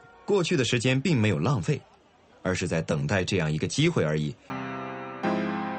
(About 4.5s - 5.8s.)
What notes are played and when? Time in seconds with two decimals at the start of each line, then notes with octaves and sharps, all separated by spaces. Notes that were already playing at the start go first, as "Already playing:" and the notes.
Already playing: E2 C3 G3 C4 F5
5.23 G#2 F3 G#3 C4 E4 G5